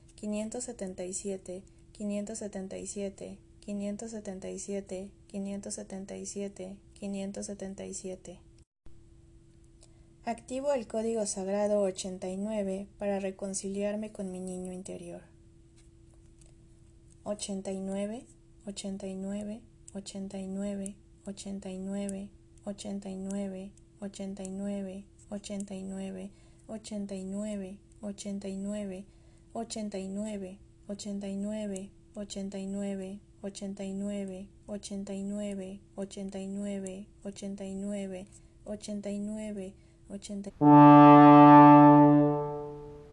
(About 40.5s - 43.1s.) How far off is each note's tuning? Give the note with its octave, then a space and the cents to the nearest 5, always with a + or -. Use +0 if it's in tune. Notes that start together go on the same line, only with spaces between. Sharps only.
D3 -5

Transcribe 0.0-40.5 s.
577, 577, 577, 577. Activo el código sagrado 89 para reconciliarme con mi niño interior. 89, 89, 89, 89, 89, 89, 89, 89, 89, 89, 89, 89, 89, 89, 89, 89, 89, 89, 89,